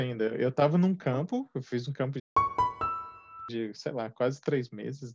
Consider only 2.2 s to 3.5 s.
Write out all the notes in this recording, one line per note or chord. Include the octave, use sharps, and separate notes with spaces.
C#6
B5
E6